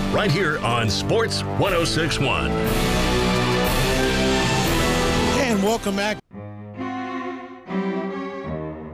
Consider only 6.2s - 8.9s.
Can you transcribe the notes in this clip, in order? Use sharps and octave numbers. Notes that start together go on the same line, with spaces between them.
G#2
C4 F4 F#4
F#3 G3 C4 E4 G4
C#4 G4 C#5
D#2